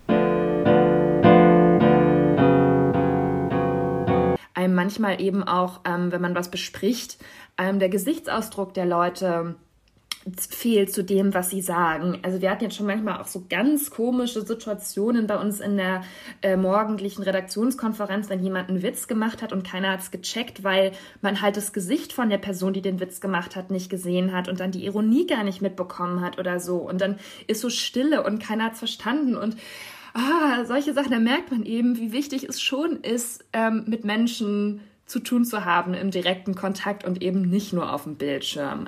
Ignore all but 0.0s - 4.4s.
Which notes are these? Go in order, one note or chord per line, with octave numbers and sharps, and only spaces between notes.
D2 D3 F3 B3 D4
D2 D3 F3 B3 D4
D2 D3 F3 B3 D4
D2 D3 F3 B3 D4
F2 C#3 F#3 B3
F2 C#3 F#3 B3
F2 C#3 F#3 B3
F2 C#3 F#3 B3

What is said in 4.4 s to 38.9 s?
einem manchmal eben auch, ähm, wenn man was bespricht, ähm, der Gesichtsausdruck der Leute fehlt zu dem, was sie sagen. Also wir hatten jetzt schon manchmal auch so ganz komische Situationen bei uns in der äh, morgendlichen Redaktionskonferenz, wenn jemand einen Witz gemacht hat und keiner hat es gecheckt, weil man halt das Gesicht von der Person, die den Witz gemacht hat, nicht gesehen hat und dann die Ironie gar nicht mitbekommen hat oder so. Und dann ist so Stille und keiner hat es verstanden und ah, solche Sachen, da merkt man eben, wie wichtig es schon ist, ähm, mit Menschen zu tun zu haben im direkten Kontakt und eben nicht nur auf dem Bildschirm.